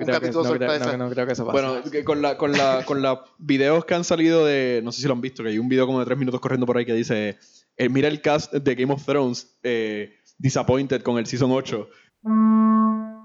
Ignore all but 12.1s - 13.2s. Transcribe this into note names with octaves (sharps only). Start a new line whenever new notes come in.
A3